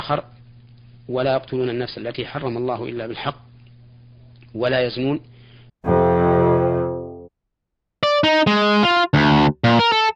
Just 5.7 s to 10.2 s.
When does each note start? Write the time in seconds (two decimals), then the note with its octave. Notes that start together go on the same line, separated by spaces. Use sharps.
5.84 F2 C3
8.03 D5
8.24 D#4
8.47 G#3
8.83 F4
9.14 D2
9.64 A#2
9.79 A#4
9.92 A4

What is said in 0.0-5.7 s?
آخر ولا يقتلون النفس التي حرم الله إلا بالحق ولا يزنون